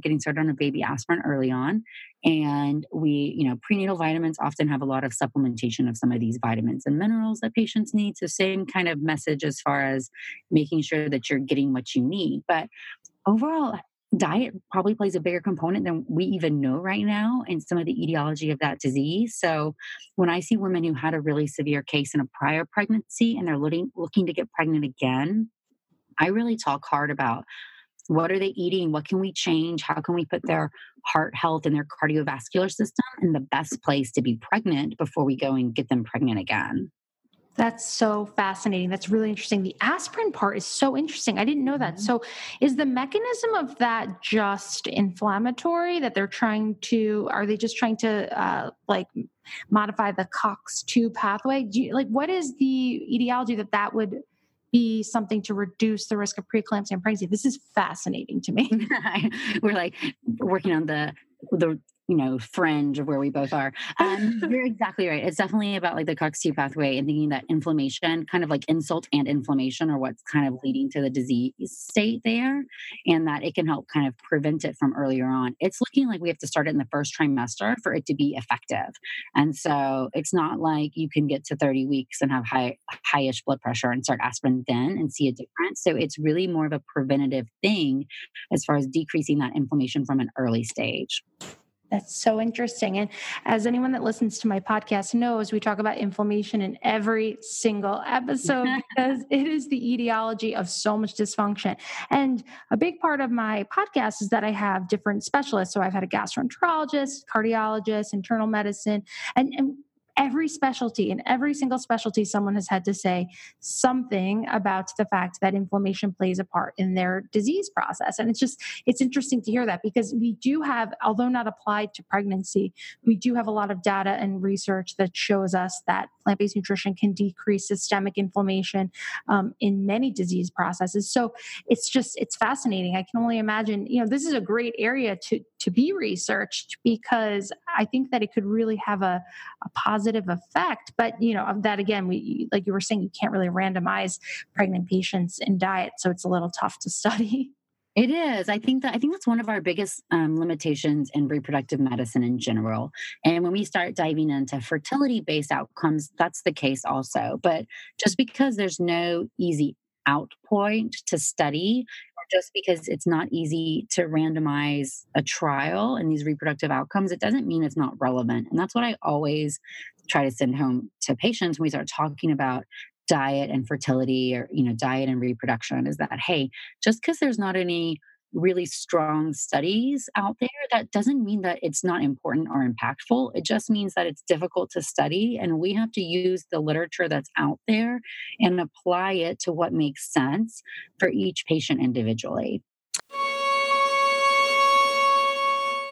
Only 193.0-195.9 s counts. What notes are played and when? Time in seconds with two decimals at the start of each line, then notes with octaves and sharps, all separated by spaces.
193.16 C#5 C#6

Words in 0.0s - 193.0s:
getting started on a baby aspirin early on. And we, you know, prenatal vitamins often have a lot of supplementation of some of these vitamins and minerals that patients need. So, same kind of message as far as making sure that you're getting what you need. But overall, diet probably plays a bigger component than we even know right now in some of the etiology of that disease. So when I see women who had a really severe case in a prior pregnancy and they're looking looking to get pregnant again, I really talk hard about what are they eating? What can we change? How can we put their heart health and their cardiovascular system in the best place to be pregnant before we go and get them pregnant again? That's so fascinating. That's really interesting. The aspirin part is so interesting. I didn't know that. Mm-hmm. So, is the mechanism of that just inflammatory that they're trying to, are they just trying to uh, like modify the COX2 pathway? Do you, like, what is the etiology that that would be something to reduce the risk of preeclampsia and pregnancy? This is fascinating to me. We're like working on the the you know, fringe of where we both are. Um, you're exactly right. It's definitely about like the COX2 pathway and thinking that inflammation, kind of like insult and inflammation, are what's kind of leading to the disease state there, and that it can help kind of prevent it from earlier on. It's looking like we have to start it in the first trimester for it to be effective. And so it's not like you can get to 30 weeks and have high, highish blood pressure and start aspirin then and see a difference. So it's really more of a preventative thing as far as decreasing that inflammation from an early stage. That's so interesting. And as anyone that listens to my podcast knows, we talk about inflammation in every single episode because it is the etiology of so much dysfunction. And a big part of my podcast is that I have different specialists. So I've had a gastroenterologist, cardiologist, internal medicine, and, and every specialty in every single specialty someone has had to say something about the fact that inflammation plays a part in their disease process. And it's just it's interesting to hear that because we do have although not applied to pregnancy we do have a lot of data and research that shows us that plant-based nutrition can decrease systemic inflammation um, in many disease processes. So it's just it's fascinating. I can only imagine you know this is a great area to to be researched because i think that it could really have a, a positive positive effect. But, you know, that again, we, like you were saying, you can't really randomize pregnant patients in diet. So it's a little tough to study. It is. I think that I think that's one of our biggest um, limitations in reproductive medicine in general. And when we start diving into fertility-based outcomes, that's the case also. But just because there's no easy out point to study, just because it's not easy to randomize a trial and these reproductive outcomes, it doesn't mean it's not relevant. And that's what I always try to send home to patients when we start talking about diet and fertility or you know diet and reproduction is that hey just because there's not any really strong studies out there that doesn't mean that it's not important or impactful. It just means that it's difficult to study and we have to use the literature that's out there and apply it to what makes sense for each patient individually